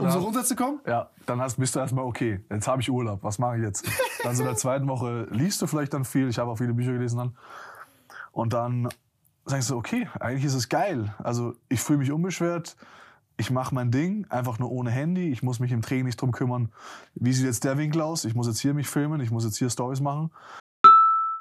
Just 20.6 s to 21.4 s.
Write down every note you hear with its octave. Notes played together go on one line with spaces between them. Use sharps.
E6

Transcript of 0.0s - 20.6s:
Um da- so runterzukommen? Ja, dann hast, bist du erstmal okay. Jetzt habe ich Urlaub. Was mache ich jetzt? Dann so in der zweiten Woche liest du vielleicht dann viel. Ich habe auch viele Bücher gelesen dann. Und dann sagst du, okay, eigentlich ist es geil. Also ich fühle mich unbeschwert. Ich mache mein Ding, einfach nur ohne Handy. Ich muss mich im Training nicht drum kümmern, wie sieht jetzt der Winkel aus. Ich muss jetzt hier mich filmen, ich muss jetzt hier Stories machen.